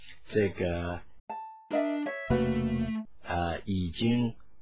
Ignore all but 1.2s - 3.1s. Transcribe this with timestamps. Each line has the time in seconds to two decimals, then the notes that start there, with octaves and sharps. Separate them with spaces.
1.29 A5
1.71 D4 A#4 D#5 E5
2.06 C#5 E5
2.30 E1 C3 A3 A#3 C#4 F#4 B4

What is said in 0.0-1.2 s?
这个